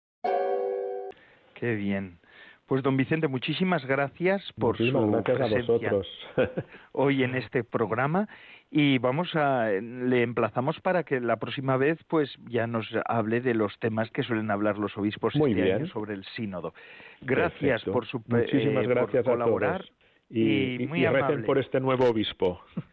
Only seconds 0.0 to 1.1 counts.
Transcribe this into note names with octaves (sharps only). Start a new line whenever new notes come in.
G4 B4 C#5 F#5